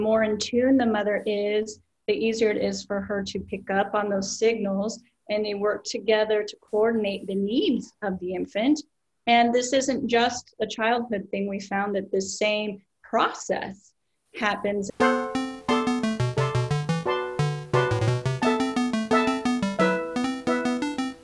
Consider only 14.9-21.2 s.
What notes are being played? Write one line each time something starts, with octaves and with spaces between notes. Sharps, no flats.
B3 A4 C5 F#5
C4
B3 A4 D5 A5 C6
B3
A3
B2
C3 A4 D5 A5 C6
B2
D3
E3
F#4 B4 D5 A5 C6
D3
C3 F#4 B4 D5 A5 C6
A2
A2
B2
C3
B3 A4 E5 A5
C4
B3
A3
B3 A4 E5 A5
C4
B3
G3
F#3 E4 B4 E5
B3
C4
B3 E4 B4 E5
B3
D4
C4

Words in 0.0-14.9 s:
more in tune the mother is, the easier it is for her to pick up on those signals and they work together to coordinate the needs of the infant. And this isn't just a childhood thing. We found that this same process happens